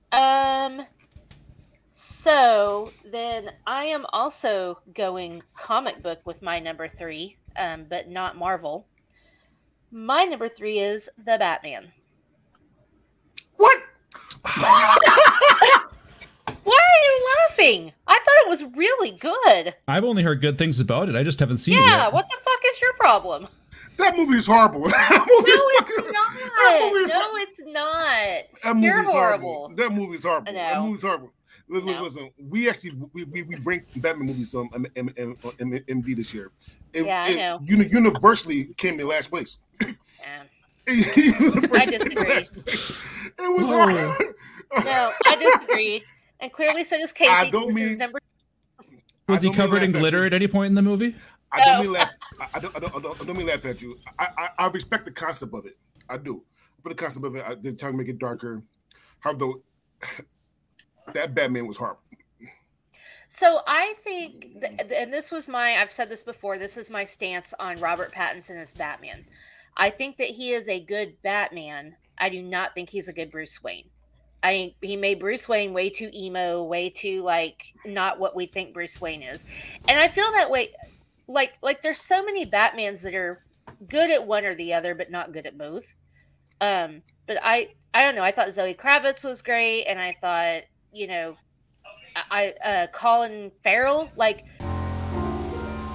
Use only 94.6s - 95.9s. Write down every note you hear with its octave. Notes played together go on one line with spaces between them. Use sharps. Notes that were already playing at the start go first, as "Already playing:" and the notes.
Already playing: F1 F2 C3 F3 D4
D2 C3 F3 D4 F4
G4
A#4
D5